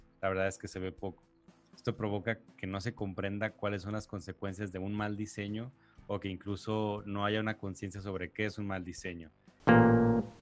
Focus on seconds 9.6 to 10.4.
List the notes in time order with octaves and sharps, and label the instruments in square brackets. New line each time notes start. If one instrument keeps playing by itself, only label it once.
[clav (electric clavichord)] A1 A#2 A#3